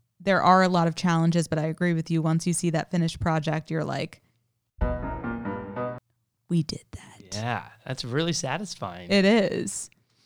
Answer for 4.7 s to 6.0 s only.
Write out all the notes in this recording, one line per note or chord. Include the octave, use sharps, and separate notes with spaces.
B2 E3
F#2
A#2
G2
B2